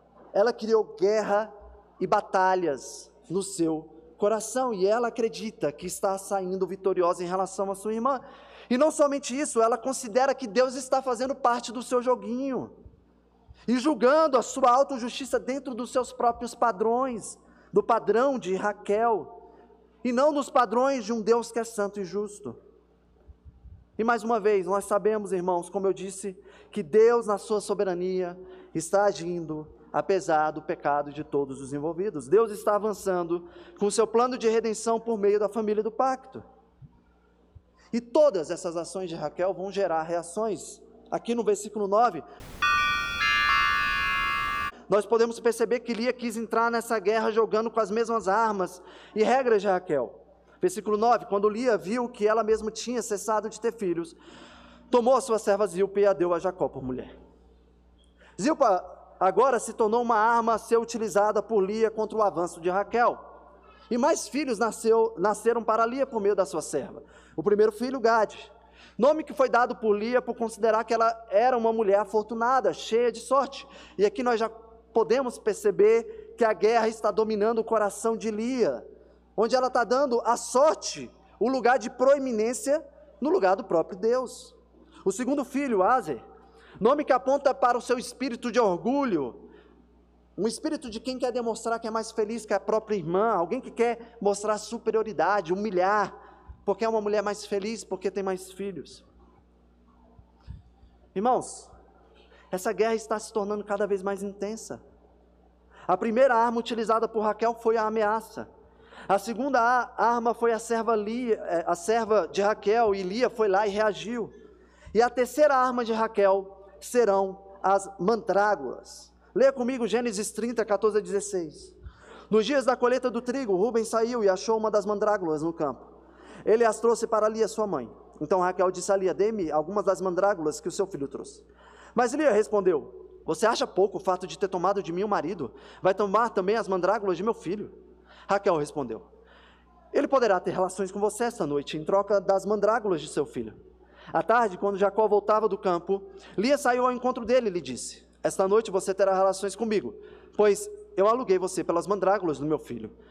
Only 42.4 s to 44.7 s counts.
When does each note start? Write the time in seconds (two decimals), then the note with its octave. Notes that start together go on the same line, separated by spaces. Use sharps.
42.62 D6 F6 F#6 A#6 D#7
42.78 D7
43.20 E6 G#6 A6 C7 D#7 F7
43.49 C#6 E6 A6 C7 F7